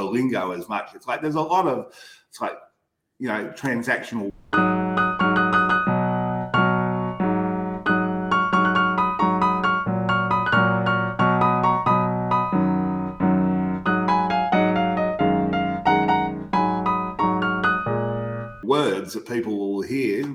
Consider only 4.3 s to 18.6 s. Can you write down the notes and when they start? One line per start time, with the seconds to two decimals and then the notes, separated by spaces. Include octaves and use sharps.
4.53 G#2 F#3 D#6 F#6
4.97 D#6 F#6
5.19 G#2 F#3 C#6 F6
5.36 D#6 F#6
5.53 D#6 F#6
5.69 D#6 F#6
5.87 B2 F#3
6.54 B2 F#3 C#6 F6
7.20 G#2 F#3
7.86 G#2 F#3 D#6 F#6
8.31 C#6 F6
8.53 G#2 F#3 C#6 F6
8.65 F#6
8.75 C#6 F6
8.98 B5 D#6
9.19 G#2 F#3 A#5 C#6
9.42 B5 D#6
9.64 C#6 F6
9.86 A#2 F#3
10.09 C#6 F6
10.31 B5 D#6
10.46 F#6
10.52 A#2 F#3 C#6 F6
10.86 C#6 F6
11.19 B2 F#3 C#6 F6
11.41 B5 D#6
11.63 A#5 C#6
11.86 B2 F#3 B5 D#6
12.31 B5 D#6
12.52 F#2 D#3 F#3
13.20 F#2 D#3 F#3
13.86 G#2 F#3 D#6 F#6
14.08 G#5 B5
14.30 F5 G#5
14.52 G#2 F#3 D#5 F#5
14.76 F5
14.97 D#5
15.19 F#2 D#3 G#3 F5
15.53 F5
15.85 F#2 D#3 G#3 F#5 A#5
16.08 F#5 A#5
16.53 G#2 F#3 G#5 B5
16.86 B5 D#6
17.19 G#2 F#3 A#5 C#6
17.42 C#6 F6
17.64 D#6 F#6
17.86 A#2 G#3